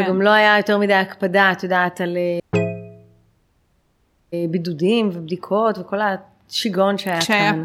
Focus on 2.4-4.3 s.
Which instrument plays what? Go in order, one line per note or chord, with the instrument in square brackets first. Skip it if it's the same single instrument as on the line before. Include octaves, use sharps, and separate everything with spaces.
[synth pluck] A2 F3 G#4 C5 E5 D#7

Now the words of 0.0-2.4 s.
וגם לא היה יותר מדי הקפדה, את יודעת, על אה,